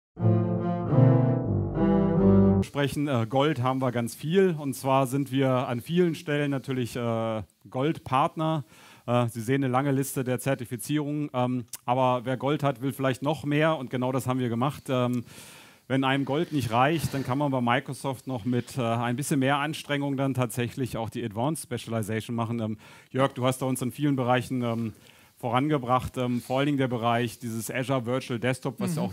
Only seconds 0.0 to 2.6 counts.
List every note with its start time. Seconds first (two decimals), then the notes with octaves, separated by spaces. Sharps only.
0.19 A2 F3
0.59 F3
0.89 B2 D3 E3 A#3 C4
1.42 G1
1.75 E3 G3
2.17 G1 G2 F#3 G3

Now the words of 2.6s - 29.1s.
sprechen, äh, Gold haben wir ganz viel. Und zwar sind wir an vielen Stellen natürlich äh, Goldpartner. Äh, Sie sehen eine lange Liste der Zertifizierungen. Ähm, aber wer Gold hat, will vielleicht noch mehr. Und genau das haben wir gemacht. Ähm, wenn einem Gold nicht reicht, dann kann man bei Microsoft noch mit äh, ein bisschen mehr Anstrengung dann tatsächlich auch die Advanced Specialization machen. Ähm, Jörg, du hast da uns in vielen Bereichen ähm, vorangebracht, ähm, vor allen Dingen der Bereich dieses Azure Virtual Desktop, was mhm. auch